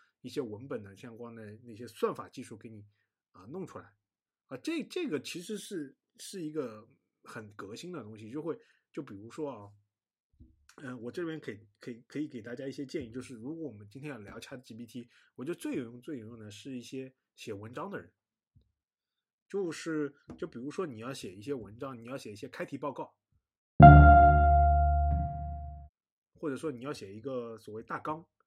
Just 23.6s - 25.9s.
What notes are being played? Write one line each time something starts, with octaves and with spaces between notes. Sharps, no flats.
D2 F5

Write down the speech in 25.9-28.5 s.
或者说你要写一个所谓大纲，